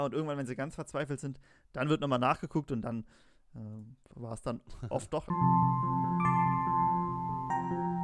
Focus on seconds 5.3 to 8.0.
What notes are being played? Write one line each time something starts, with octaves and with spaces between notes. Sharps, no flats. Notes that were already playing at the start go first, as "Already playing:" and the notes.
Already playing: F3 A5 C6
C3
C3
F3
F3
D6
C3 A5 C6
C3
F3
F3
C3
C3
F3 G5 A#5
F3